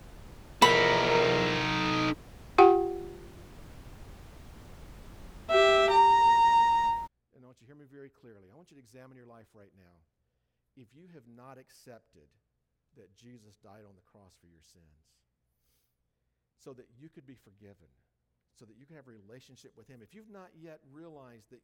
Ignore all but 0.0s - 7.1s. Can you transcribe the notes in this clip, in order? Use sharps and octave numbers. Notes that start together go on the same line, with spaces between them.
E2 F3 D#4 A4 A#4 B5
F4 G4 F#5 G5
G4 E5
A#5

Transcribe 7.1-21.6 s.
and I want you to hear me very clearly, I want you to examine your life right now. If you have not accepted that Jesus died on the cross for your sins, so that you could be forgiven, so that you can have a relationship with Him, if you've not yet realized that